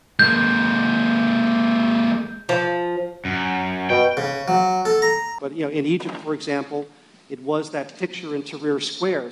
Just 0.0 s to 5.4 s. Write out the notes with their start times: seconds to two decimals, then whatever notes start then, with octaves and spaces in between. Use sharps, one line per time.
0.19 G#3 A#3 G6
2.49 F3
3.25 F#2
3.90 B2 G5
4.17 C#3
4.48 F#3
4.85 A4
5.02 A#5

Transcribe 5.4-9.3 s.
But you know, in Egypt, for example, it was that picture in Tahrir Square.